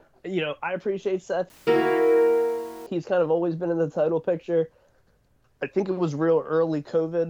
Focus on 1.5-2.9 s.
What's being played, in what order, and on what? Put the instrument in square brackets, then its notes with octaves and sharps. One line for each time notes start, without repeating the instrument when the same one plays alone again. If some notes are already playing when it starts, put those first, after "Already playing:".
[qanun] A#3 E4 F#4 A#4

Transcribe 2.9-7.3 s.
He's kind of always been in the title picture. I think it was real early COVID.